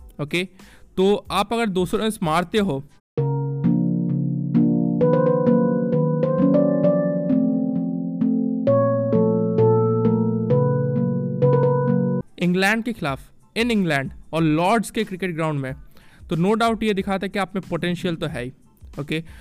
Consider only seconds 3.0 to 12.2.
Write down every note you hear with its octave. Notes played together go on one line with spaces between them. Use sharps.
C#3 A#4
F3 A#3 D4
C#3
F3 A#3 D4
D#3 B4
C5
B4
F#3 A#3 C#4 B4
D#3 B4
C5
F#3 A#3 C#4
D5
F3 D5
A3 C4
F3
A3 C4
A#2 C#5
F3 A3 A4
A#2 A4
F3 A3 A#4
C#3 B4
F#3 A#3
C#3 B4
A#4
B4
F#3 A#3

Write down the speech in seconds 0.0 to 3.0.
ओके तो आप अगर 200 रन मारते हो